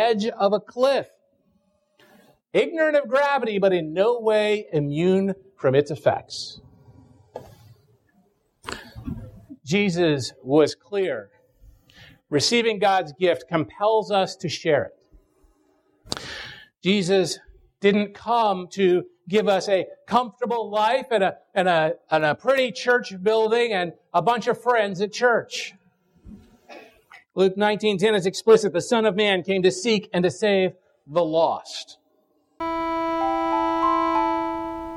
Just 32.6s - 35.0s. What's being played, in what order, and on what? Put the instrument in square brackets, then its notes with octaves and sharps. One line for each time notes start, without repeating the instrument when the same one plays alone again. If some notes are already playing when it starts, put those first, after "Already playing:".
Already playing: [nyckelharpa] E4 [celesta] E5
[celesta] G5
A5
C6
A5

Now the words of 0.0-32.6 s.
edge of a cliff? Ignorant of gravity, but in no way immune from its effects. Jesus was clear. Receiving God's gift compels us to share it. Jesus didn't come to give us a comfortable life and a, and a, and a pretty church building and a bunch of friends at church. Luke 19:10 is explicit. The Son of Man came to seek and to save the lost.